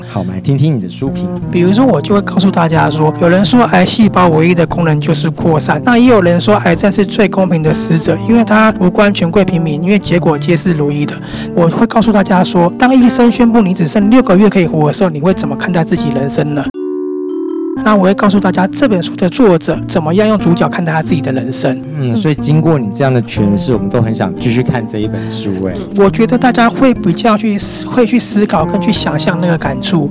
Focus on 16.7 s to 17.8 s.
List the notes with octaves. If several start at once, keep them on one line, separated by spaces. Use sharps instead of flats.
D4 F#4
E4
E4